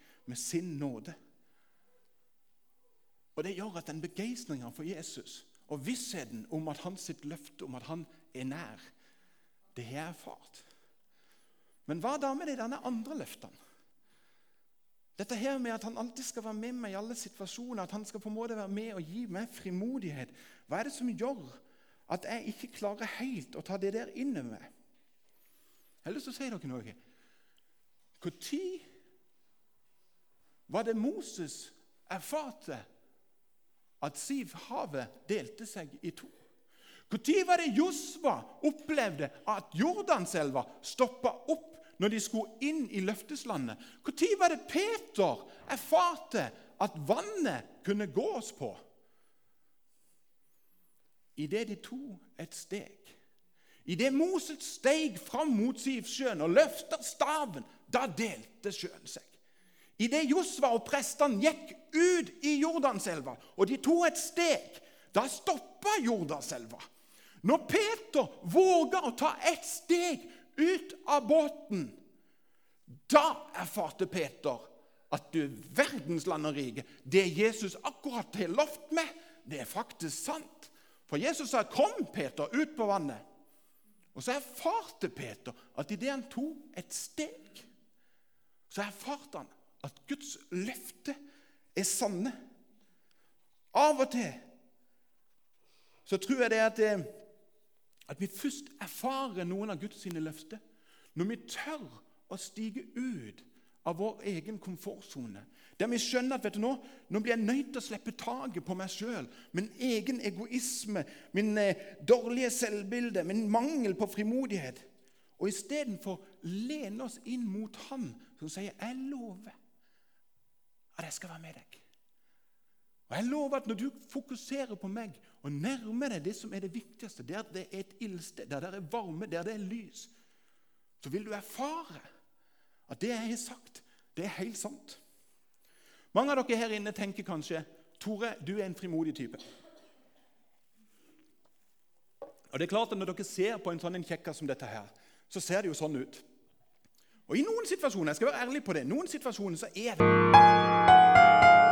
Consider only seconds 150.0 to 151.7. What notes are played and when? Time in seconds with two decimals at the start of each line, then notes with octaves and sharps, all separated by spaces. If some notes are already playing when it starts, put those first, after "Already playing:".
Already playing: G#2 F3 A#3 C#6
150.34 G#5
150.88 F#5
151.15 F5
151.42 F5